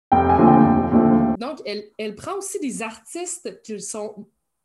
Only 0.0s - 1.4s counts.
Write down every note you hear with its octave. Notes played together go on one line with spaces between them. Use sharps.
F1 G5
G#5
D#2 D3 F3 A3
G5
F1
D#2 D3 F3 A3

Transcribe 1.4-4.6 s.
Donc, elle, elle prend aussi des artistes qui sont